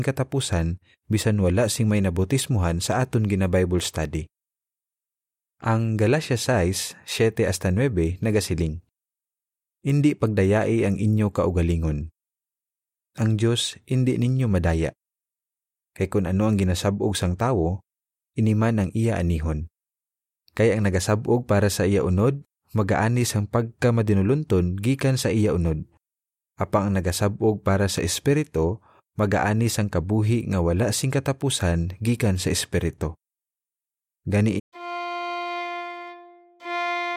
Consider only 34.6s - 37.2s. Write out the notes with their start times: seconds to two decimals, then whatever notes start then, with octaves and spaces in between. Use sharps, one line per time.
34.78 F4
36.63 F4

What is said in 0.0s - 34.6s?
katapusan bisan wala sing may nabutismuhan sa aton gina Bible study. Ang Galatia 6, 7 hasta 9 nagasiling. Hindi pagdayai ang inyo kaugalingon. Ang Diyos hindi ninyo madaya kay kun ano ang ginasabog sang tawo, iniman ang iya anihon. Kay ang nagasabog para sa iya unod, magaani sang pagka madinulunton gikan sa iya unod. Apang ang nagasabog para sa espiritu, magaani sang kabuhi nga wala sing katapusan gikan sa espiritu. Gani